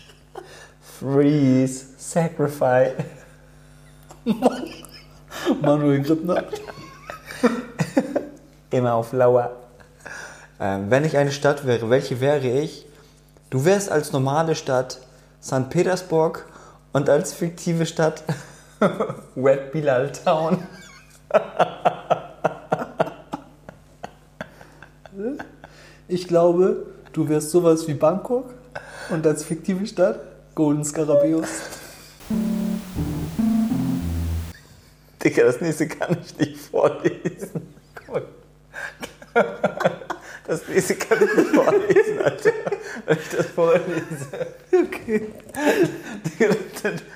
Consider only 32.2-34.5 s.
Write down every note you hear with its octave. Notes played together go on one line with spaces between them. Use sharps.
F#3 A3
D#1 D#2 D3 E3
A3 B3
C3 F3 A#3 C4
E2